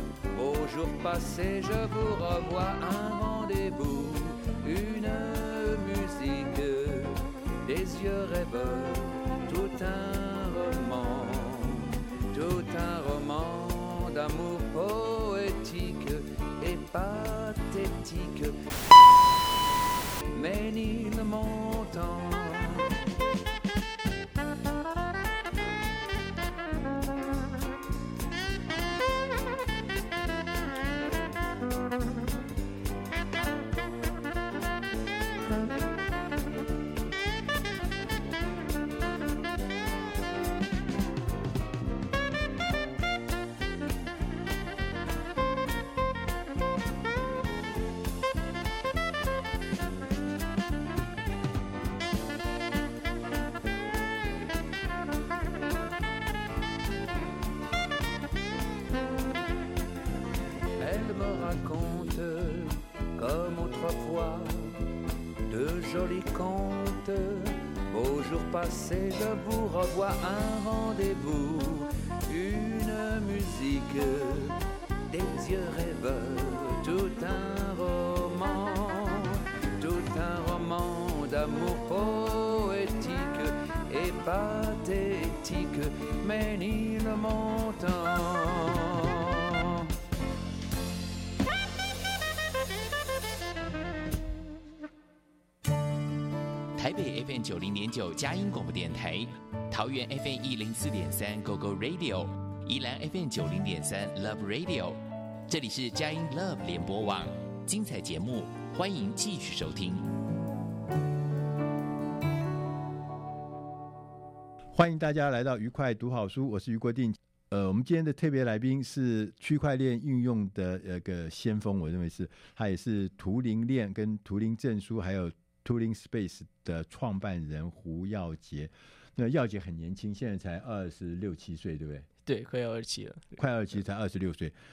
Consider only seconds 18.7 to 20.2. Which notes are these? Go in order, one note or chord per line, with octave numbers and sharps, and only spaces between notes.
B5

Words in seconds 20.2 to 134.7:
mais nul montant. 九佳音广播电台，桃园 FM 一零四点三 GO GO Radio，宜兰 FM 九零点三 Love Radio，这里是佳音 Love 联播网，精彩节目，欢迎继续收听。欢迎大家来到愉快读好书，我是余国定。呃，我们今天的特别来宾是区块链运用的呃个先锋，我认为是他也是图灵链跟图灵证书还有 Turing Space 的创办人胡耀杰。那耀杰很年轻，现在才二十六七岁，对不对？对，快要二十七了，快二十七才二十六岁。